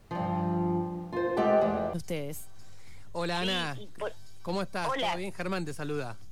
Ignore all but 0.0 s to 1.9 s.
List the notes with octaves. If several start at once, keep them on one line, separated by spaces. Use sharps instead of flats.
G2 F3
F4 C5
G#3 G4 A4 F#5 G5
E2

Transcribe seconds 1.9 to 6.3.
ustedes. Hola Ana, ¿cómo estás? Hola. ¿Todo bien? Germán te saluda.